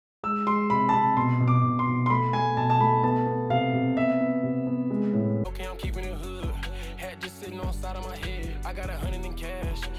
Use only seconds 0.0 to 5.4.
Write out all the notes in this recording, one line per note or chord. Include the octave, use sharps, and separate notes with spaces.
G#3 E6
G#3 C6
C3 B5
A5
C3 B5
B2 C6
B2
D6
B2
C6
B2
C6
A3 B5
A3 G#5
B2 A5
A5
A3 B5
B3 A5
B3
C3 F5
C3
B3 E5
B3
C3
B3
G#3
A2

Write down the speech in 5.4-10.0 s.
Okay, I'm keeping it hood. Hat just sitting on side of my head. I got a hundred in cash.